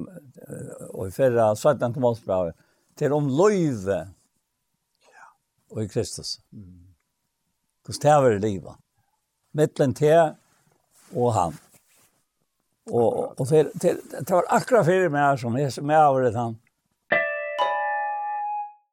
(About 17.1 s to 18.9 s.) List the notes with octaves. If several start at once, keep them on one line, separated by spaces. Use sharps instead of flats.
D5 E5
C#5 G#5 B5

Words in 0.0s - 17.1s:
og i förra svartan kom oss bra till om löjve og i Kristus. Mm. Det var livet. Mittlen til og han. Och och för det var akkurat för mig som är som är över han.